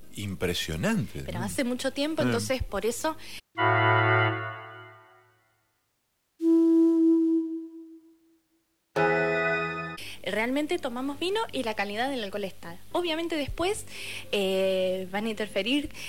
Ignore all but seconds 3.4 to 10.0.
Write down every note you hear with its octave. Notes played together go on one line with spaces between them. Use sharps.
A2 F#4 F5 B5
E4
E2 G#4 C5 E5 D#6 E6 F#6 A6